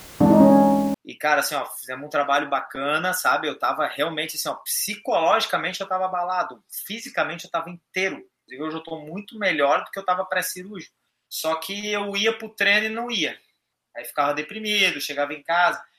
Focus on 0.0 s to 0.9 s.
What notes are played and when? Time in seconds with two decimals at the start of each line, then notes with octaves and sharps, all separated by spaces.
0.20 E3 G#3 C4 D4
0.30 D#4
0.40 C#4